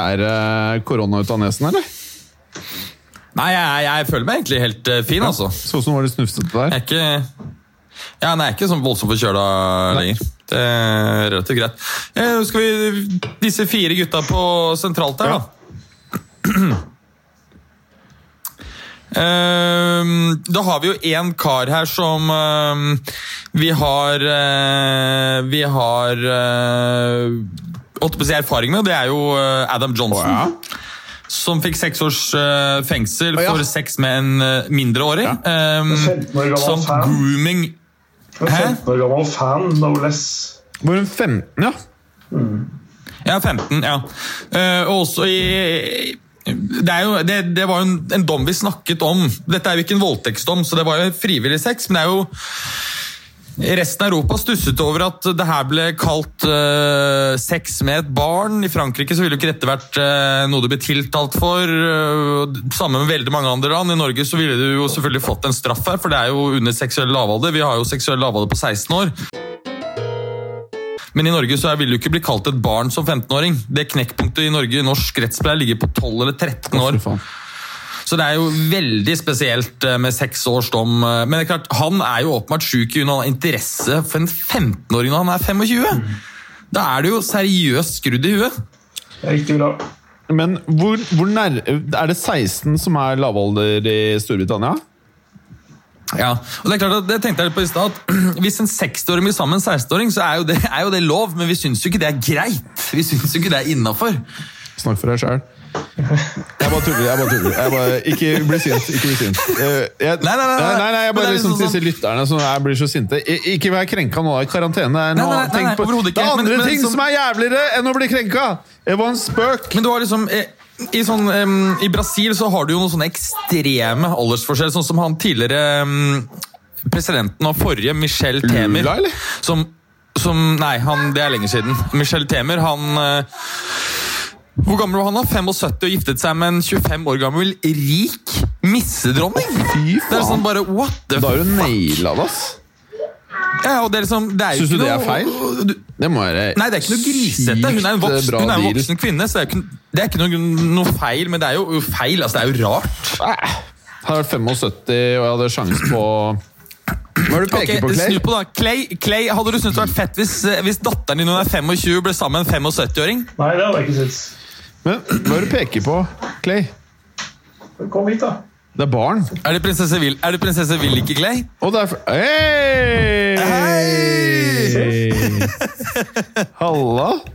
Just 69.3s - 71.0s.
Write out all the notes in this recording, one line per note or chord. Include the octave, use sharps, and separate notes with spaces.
D#2 F3 F#4 A4 B4
F#3 G#3 C4 C#4
D2 B2 E5 F5
A#2 G#4 A#4 B4 D#5 F5
C#4 A4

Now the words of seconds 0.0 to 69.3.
Er korona ut av nesen, eller? nei, jeg, jeg føler meg egentlig helt fin, fin, altså. Så ut som var litt snufsete der. Jeg er ikke ja, nei, jeg er ikke sånn voldsomt forkjøla lenger. Det er relativt greit. Eh, skal vi Disse fire gutta på sentralt her, da. Uh, da har vi jo én kar her som uh, vi har uh, Vi har holdt på å si erfaring med, og det er jo eh, Adam Johnson. Som fikk seks års eh, fengsel oh, ja. for sex med en mindreårig. Ja. 15 år gammel som grooming En Hæ? 15 år gammel fan, no less. Var hun 15, ja? Ja, 15, ja. Eh, og også i det, er jo, det, det var jo en, en dom vi snakket om. Dette er jo ikke en voldtektsdom, så det var jo frivillig sex, men det er jo Resten av Europa stusset over at det her ble kalt uh, sex med et barn. I Frankrike så ville jo ikke dette vært uh, noe det ble tiltalt for. Uh, Samme med veldig mange andre land. I Norge så ville du jo selvfølgelig fått en straff her, for det er jo under seksuell lavalder. Vi har jo seksuell lavalder på 16 år,